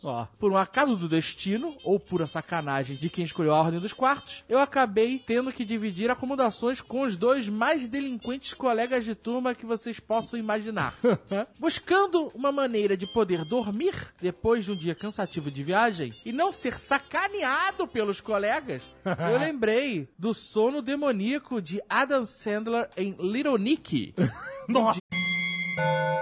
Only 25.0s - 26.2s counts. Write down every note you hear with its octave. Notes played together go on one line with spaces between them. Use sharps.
F3 F#3 C#6 C7
D#3 C5 D#5 A5 F#6